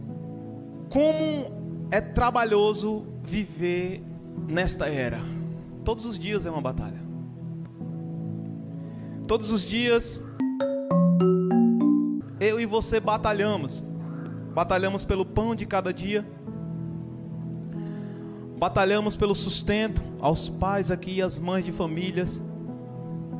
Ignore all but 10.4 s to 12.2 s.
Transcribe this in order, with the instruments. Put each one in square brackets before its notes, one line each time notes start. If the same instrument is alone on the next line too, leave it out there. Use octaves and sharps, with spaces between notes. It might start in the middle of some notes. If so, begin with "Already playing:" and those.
Already playing: [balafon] C4
C#5
F3
F#4
A#3
D4